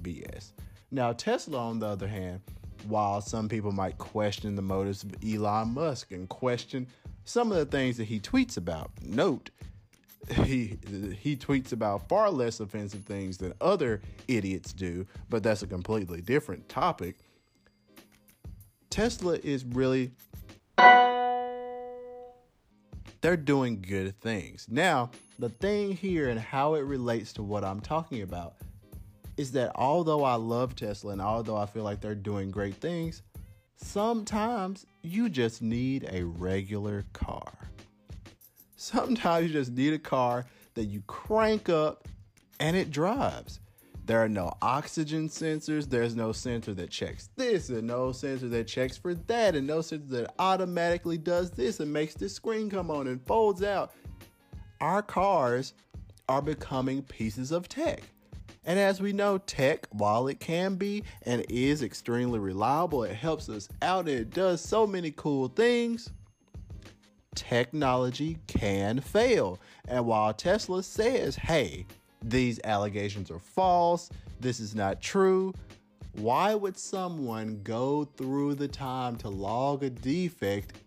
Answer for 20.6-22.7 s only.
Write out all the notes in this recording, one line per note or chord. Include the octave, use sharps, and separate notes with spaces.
B3 F#5 B5